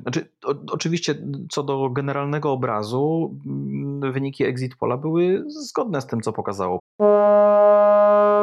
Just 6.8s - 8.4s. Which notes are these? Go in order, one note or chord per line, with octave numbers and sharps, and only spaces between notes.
G#3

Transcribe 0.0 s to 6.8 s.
znaczy, o, oczywiście co do generalnego obrazu, mm, wyniki exit pola były zgodne z tym, co pokazało